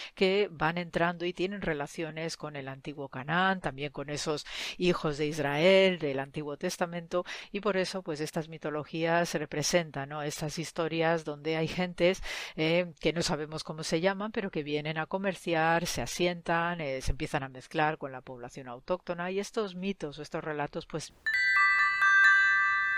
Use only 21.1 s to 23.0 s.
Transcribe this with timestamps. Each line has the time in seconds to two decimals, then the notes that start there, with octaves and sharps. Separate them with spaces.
21.26 A6
21.34 G6 B6
21.56 D6 B6
21.79 D6 A6
22.02 D6 G6
22.24 D6 A6